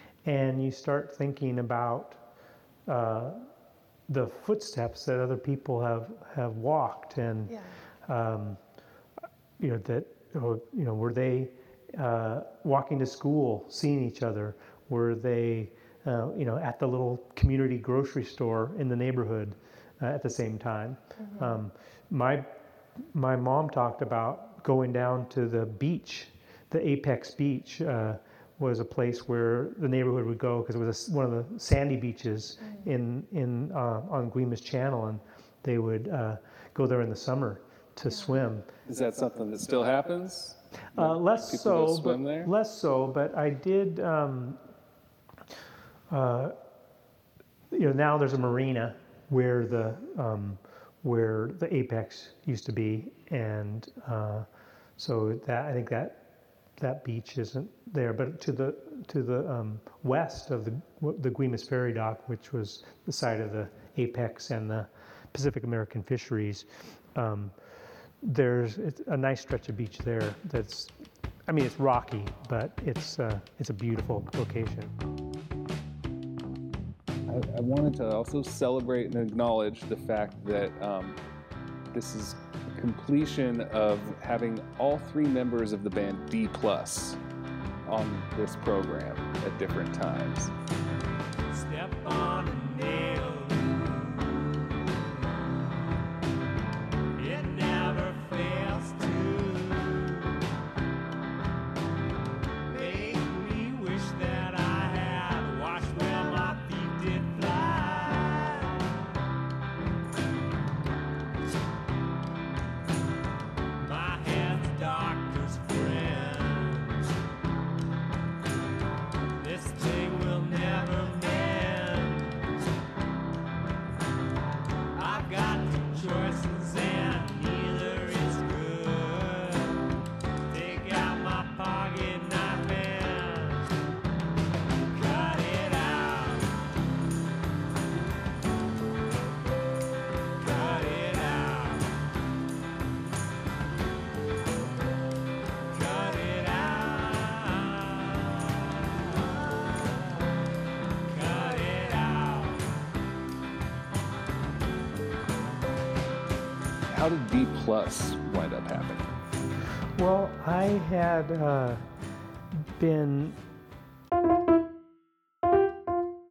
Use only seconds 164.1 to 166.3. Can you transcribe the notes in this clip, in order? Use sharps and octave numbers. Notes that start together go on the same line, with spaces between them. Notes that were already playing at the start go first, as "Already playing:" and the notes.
F4
E4
F4
E4
F4
G4
F4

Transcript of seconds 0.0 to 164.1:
and you start thinking about uh, the footsteps that other people have have walked, and Yeah. um, you know that you know were they uh, walking to school, seeing each other? Were they uh, you know at the little community grocery store in the neighborhood uh, at the same time? Um, my my mom talked about going down to the beach, the Apex Beach. Uh, was a place where the neighborhood would go because it was a s one of the sandy beaches in in uh, on Guemes Channel, and they would uh, go there in the summer to swim. Is that something that still happens? Uh, less People so, swim but there? less so. But I did. Um, uh, you know, now there's a marina where the um, where the apex used to be, and uh, so that I think that that beach isn't there. But to the to the um, west of the the Guemes Ferry Dock, which was the site of the apex and the Pacific American fisheries. Um, there's a nice stretch of beach there that's I mean it's rocky but it's uh, it's a beautiful location I, I wanted to also celebrate and acknowledge the fact that um, this is completion of having all three members of the band D plus on this program at different times. Plus wind up happening? well I had uh, been